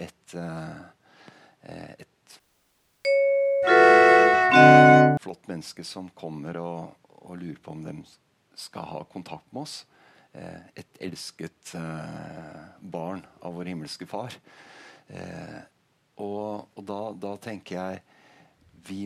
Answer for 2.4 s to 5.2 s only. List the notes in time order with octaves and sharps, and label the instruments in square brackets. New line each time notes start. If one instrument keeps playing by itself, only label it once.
[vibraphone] C#5
[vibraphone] F4 A4 B4 [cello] F#4 E5
[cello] D3 F#5 [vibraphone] C4 F#4 D#5